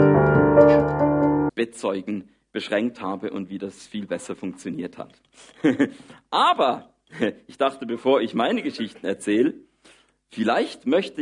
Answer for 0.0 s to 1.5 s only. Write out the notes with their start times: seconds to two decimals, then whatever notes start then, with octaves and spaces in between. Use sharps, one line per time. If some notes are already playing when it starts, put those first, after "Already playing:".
Already playing: D3 G3 A#4 D5
0.14 D2
0.35 D3
0.57 D4 A#4 D5
0.79 D4
1.00 D4
1.22 D4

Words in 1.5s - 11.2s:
Bettzeugen beschränkt habe und wie das viel besser funktioniert hat. Aber ich dachte, bevor ich meine Geschichten erzähle, vielleicht möchte